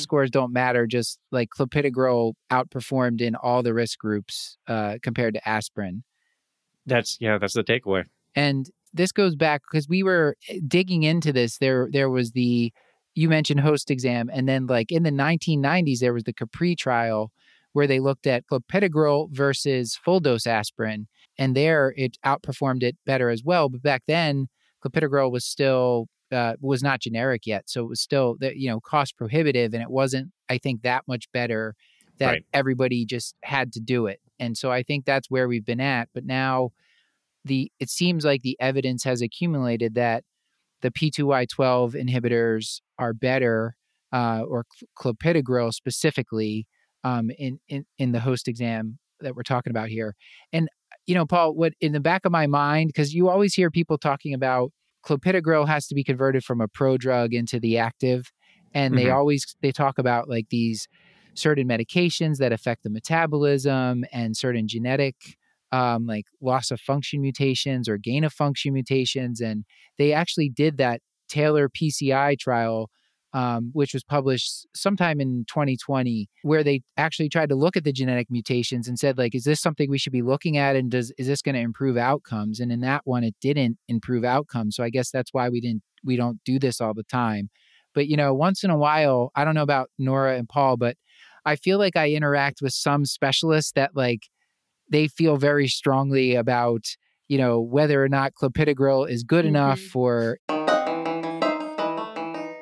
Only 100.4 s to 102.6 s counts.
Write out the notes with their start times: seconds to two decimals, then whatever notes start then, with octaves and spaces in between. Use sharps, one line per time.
100.49 D#3
100.67 C4 D#5 F#5
100.87 E3
101.06 E3
101.23 E3
101.42 D#4 C5 E5
101.60 D#4
101.78 E3 B4 D#5
101.97 A3
102.16 E3
102.34 D#4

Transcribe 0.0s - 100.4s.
scores don't matter. Just like clopidogrel outperformed in all the risk groups uh, compared to aspirin. That's yeah, that's the takeaway. And this goes back because we were eh, digging into this. There there was the you mentioned HOST-EXAM, and then like in the 1990s there was the CAPRIE trial where they looked at clopidogrel versus full dose aspirin. And there it outperformed it better as well. But back then, clopidogrel was still uh, was not generic yet, so it was still you know cost prohibitive, and it wasn't I think that much better that right. everybody just had to do it. And so I think that's where we've been at. But now the it seems like the evidence has accumulated that the P2Y12 inhibitors are better, uh, or clopidogrel specifically, um, in, in in the HOST-EXAM that we're talking about here. And you know, Paul, what in the back of my mind, because you always hear people talking about clopidogrel has to be converted from a prodrug into the active, and mm-hmm. they always they talk about like these certain medications that affect the metabolism and certain genetic um, like loss of function mutations or gain of function mutations, and they actually did that TAILOR-PCI trial um, which was published sometime in 2020, where they actually tried to look at the genetic mutations and said, like, is this something we should be looking at, and does is this going to improve outcomes? And in that one, it didn't improve outcomes. So I guess that's why we didn't we don't do this all the time. But you know, once in a while, I don't know about Nora and Paul, but I feel like I interact with some specialists that like they feel very strongly about you know whether or not clopidogrel is good mm-hmm. enough or